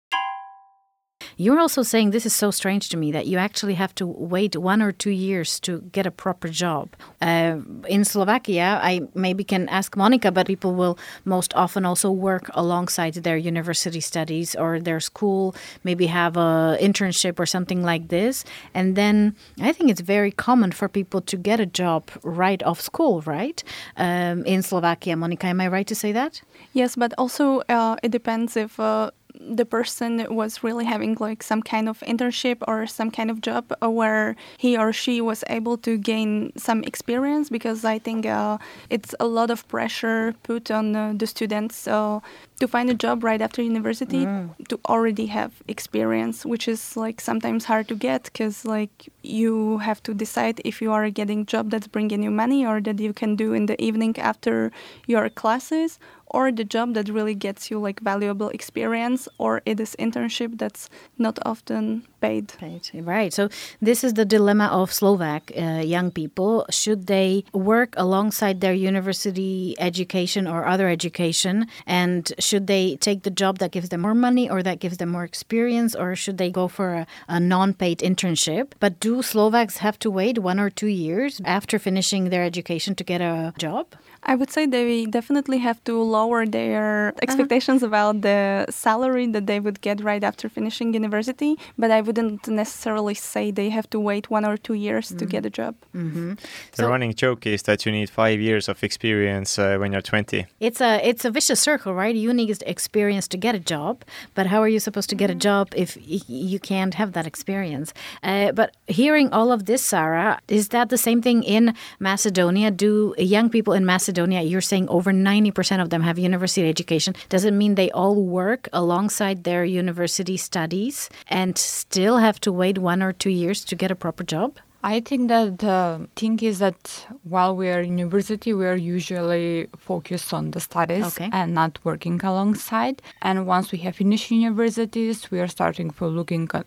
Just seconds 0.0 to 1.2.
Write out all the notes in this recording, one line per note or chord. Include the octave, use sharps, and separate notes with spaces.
G5 B5 C6 G#6 C7 F7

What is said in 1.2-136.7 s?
You're also saying this is so strange to me that you actually have to wait one or two years to get a proper job. Uh, in Slovakia, I maybe can ask Monika, but people will most often also work alongside their university studies or their school, maybe have a internship or something like this. And then I think it's very common for people to get a job right off school, right? Um, in Slovakia, Monika, am I right to say that? Yes, but also uh, it depends if uh, the person was really having like some kind of internship or some kind of job where he or she was able to gain some experience because I think uh, it's a lot of pressure put on uh, the students uh, to find a job right after university to already have experience which is like sometimes hard to get because like you have to decide if you are getting job that's bringing you money or that you can do in the evening after your classes or the job that really gets you like valuable experience or it is internship that's not often paid Right, right. So this is the dilemma of Slovak uh, young people. Should they work alongside their university education or other education, and should they take the job that gives them more money or that gives them more experience, or should they go for a, a non-paid internship? But do Slovaks have to wait one or two years after finishing their education to get a job? I would say they definitely have to lower their expectations about the salary that they would get right after finishing university, but I wouldn't necessarily say they have to wait one or two years to get a job. Mm-hmm. The running joke is that you need five years of experience uh, when you're 20. It's a it's a vicious circle, right? You need experience to get a job, but how are you supposed to get a job if you can't have that experience? Uh, but hearing all of this, Sara, is that the same thing in Macedonia? Do young people in Macedonia, you're saying over ninety percent of them have university education? Does it mean they all work alongside their university studies and still have to wait one or two years to get a proper job? I think that the thing is that while we are in university, we are usually focused on the studies Okay. and not working alongside. And once we have finished universities, we are starting for looking